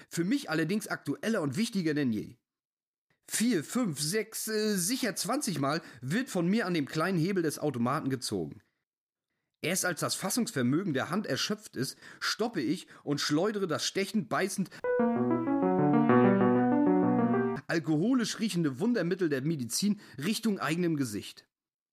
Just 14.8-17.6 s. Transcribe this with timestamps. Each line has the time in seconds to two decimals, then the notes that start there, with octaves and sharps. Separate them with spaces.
14.84 B4
14.99 A#3
15.16 B2
15.31 E4
15.47 C#4
15.62 F#3
15.78 D3
15.93 A#3
16.09 B2
16.24 G3
16.40 B2
16.56 B3
16.72 D4
16.86 F#3
17.03 B2
17.18 A#3
17.33 G4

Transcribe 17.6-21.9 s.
alkoholisch riechende Wundermittel der Medizin Richtung eigenem Gesicht.